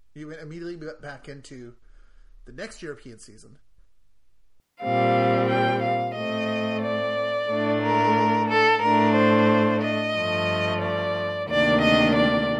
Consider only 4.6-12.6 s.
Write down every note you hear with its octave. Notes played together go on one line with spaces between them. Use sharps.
A#2 G3 C4 F5
G5
F5
A2 A3 C4 D#5
D5
A2 A3 D4
A#4
A4
A2 A3 D4 A#4
C5
D#5
G2 F3 A3
D5
D2 C3 D#3 A#3 D4 D5
D#5
D5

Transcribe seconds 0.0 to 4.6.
You went immediately back into the next European season.